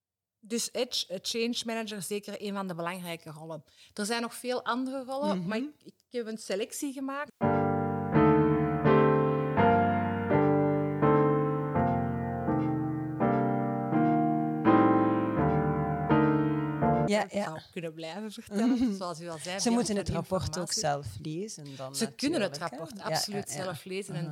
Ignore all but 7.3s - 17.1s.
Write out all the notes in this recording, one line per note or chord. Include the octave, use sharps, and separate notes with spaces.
G2 D3 G3 A#3
D#2 D3 A3 D#4 A4
D3 A3 C4 G4
G2 F3 A#3 F4 A#4
D3 G3 D4 G4
D3 A3 C4 D#4 A4
F2 C3 F3 A#3
C3 D#3 A3
C3 G3 A#3 D4 A4
D#3 A#3 F4
A2 G3 C4 D#4
D#2 D3 G3
D3 A3 D#4 A#4
D#2 D3 F3 A#3 D4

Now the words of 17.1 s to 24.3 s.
Ja, ik zou kunnen blijven vertellen, mhm. zoals u al zei. Ze moeten het rapport ook zelf lezen. Dan Ze kunnen het rapport absoluut zelf lezen en mhm.